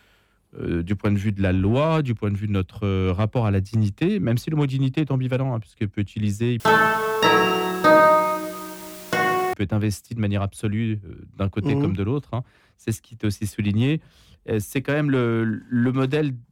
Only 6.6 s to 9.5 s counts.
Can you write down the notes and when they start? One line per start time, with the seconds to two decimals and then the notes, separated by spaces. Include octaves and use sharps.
6.65 A3 A4
7.22 F#3 E4 A#5
7.84 D#4
9.13 F#4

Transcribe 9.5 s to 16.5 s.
peut être investi de manière absolue euh, d'un côté mhm. comme de l'autre. Hein. C'est ce qui est aussi souligné. C'est quand même le, modèle